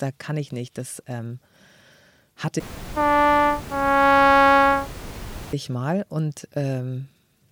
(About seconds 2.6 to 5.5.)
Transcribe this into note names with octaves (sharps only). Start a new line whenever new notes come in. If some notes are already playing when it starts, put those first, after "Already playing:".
D4
C#4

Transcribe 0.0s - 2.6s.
da kann ich nicht. Das ähm, hatte